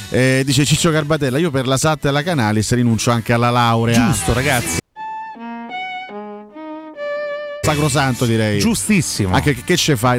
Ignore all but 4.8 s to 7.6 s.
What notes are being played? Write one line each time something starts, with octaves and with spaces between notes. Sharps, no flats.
A5
A#3
F#5
G#3
D#4
D5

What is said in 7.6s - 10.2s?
Sacrosanto direi. Giustissimo. Anche che, che ce fai?